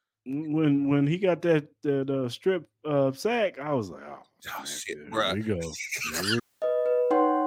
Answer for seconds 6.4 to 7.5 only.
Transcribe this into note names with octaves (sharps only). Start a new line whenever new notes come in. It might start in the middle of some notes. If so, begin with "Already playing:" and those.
B4 D#5
B4
D#4 C#5 F#5 G5 C6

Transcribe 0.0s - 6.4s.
When when he got that that uh, strip uh, sack, I was like, oh, Oh, shit, here bruh. we go, here